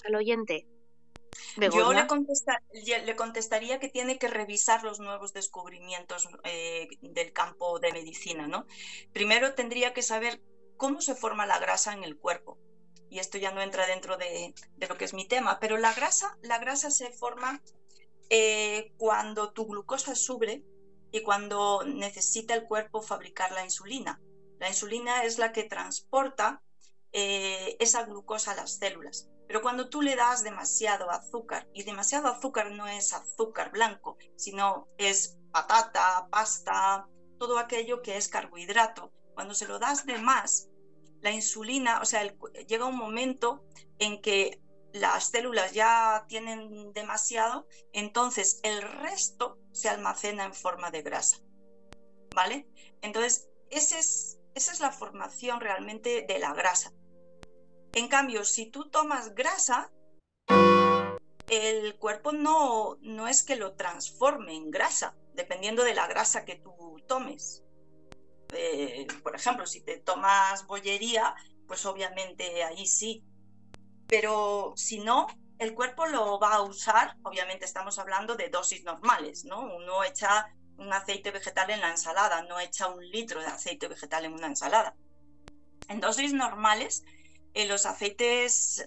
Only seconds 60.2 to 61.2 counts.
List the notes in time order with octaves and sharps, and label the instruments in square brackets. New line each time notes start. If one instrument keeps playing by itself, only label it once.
[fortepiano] G2 F3 [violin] B4 [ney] C#6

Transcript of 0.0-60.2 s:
al oyente? Yo le, le, contestaría que tiene que revisar los nuevos descubrimientos eh, del campo de medicina, ¿no? Primero tendría que saber cómo se forma la grasa en el cuerpo y esto ya no entra dentro de, lo que es mi tema, pero la grasa, la grasa se forma eh, cuando tu glucosa sube y cuando necesita el cuerpo fabricar la insulina. La insulina es la que transporta eh, esa glucosa a las células. Pero cuando tú le das demasiado azúcar, y demasiado azúcar no es azúcar blanco, sino es patata, pasta, todo aquello que es carbohidrato, cuando se lo das de más, la insulina, o sea, llega un momento en que las células ya tienen demasiado, entonces el resto se almacena en forma de grasa. ¿Vale? Entonces, esa es la formación realmente de la grasa. En cambio, si tú tomas grasa,